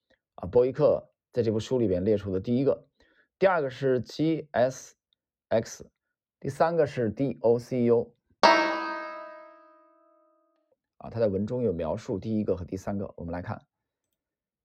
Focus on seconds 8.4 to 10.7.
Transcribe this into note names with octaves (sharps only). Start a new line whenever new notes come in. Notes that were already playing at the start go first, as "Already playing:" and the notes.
D#4 E4